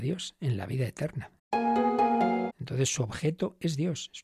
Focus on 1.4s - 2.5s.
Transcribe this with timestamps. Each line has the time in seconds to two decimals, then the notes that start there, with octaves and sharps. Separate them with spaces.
1.53 A#3 G#5
1.76 B3 G#4
1.99 A#3 G#5
2.21 F#3 F5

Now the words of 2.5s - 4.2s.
Entonces su objeto es Dios, es